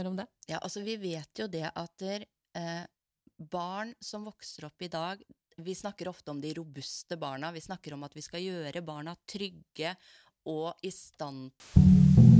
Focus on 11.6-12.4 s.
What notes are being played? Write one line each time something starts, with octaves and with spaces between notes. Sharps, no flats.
E2 D3 F#3
B2 E3 A3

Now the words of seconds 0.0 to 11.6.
mer om det? Ja, altså Vi vet jo det at der, eh, barn som vokser opp i dag Vi snakker ofte om de robuste barna. Vi snakker om at vi skal gjøre barna trygge og i stand